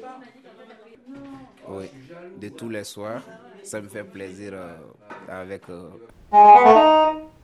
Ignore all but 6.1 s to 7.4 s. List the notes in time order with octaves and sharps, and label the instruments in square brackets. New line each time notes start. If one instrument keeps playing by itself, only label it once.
[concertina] G#3
G#3
B3
A3
D#4